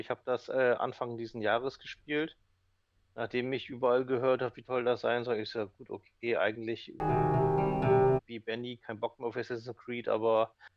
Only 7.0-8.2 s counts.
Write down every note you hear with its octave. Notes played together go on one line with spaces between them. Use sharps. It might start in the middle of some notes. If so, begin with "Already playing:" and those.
Already playing: D#3 G3 F#4 G#4
C3
C3
G3
C3